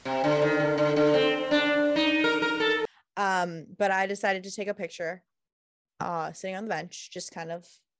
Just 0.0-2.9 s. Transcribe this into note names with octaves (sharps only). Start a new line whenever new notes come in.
C3
D3
D#3
D3
D3
D3
C4
D4
D#4
A#4
A#4
A4